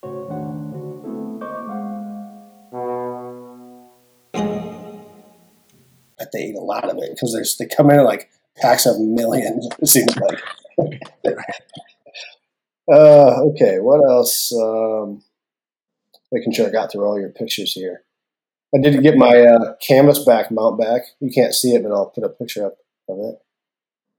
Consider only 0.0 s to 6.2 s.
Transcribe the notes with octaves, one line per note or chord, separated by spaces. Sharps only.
A2 C#3 F#4 C5 C#5
E2 D#3 A3 D4 C5 F#5
D3 F#4
A3 B3 C4 E4 A4
A#3 C5 D#5 C#6 D6 G6
G#3 F5 F#5
B2
A#1 G#2 G#3 G#4 D#5